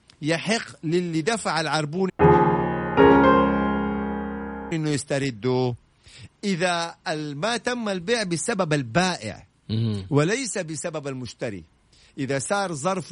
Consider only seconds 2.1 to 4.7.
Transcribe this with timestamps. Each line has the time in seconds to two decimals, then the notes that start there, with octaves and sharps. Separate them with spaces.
2.19 D#2 C#3 F3 G#4
2.97 C#2 C#3 F3 G#3 C#4 A#4
3.23 C5